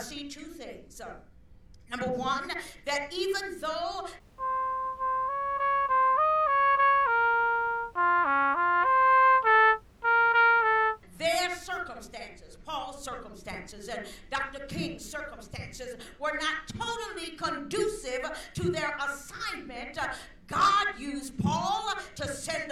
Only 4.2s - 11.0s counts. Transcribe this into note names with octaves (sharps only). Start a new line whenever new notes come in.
C5
C5
C#5
C#5
C5
D#5
C#5
C#5
A#4
F4
C#4
F4
C5
A4
A#4
A#4
A4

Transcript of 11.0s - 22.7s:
their circumstances, Paul's circumstances and Dr. King's circumstances, were not totally conducive to their assignment, God used Paul to send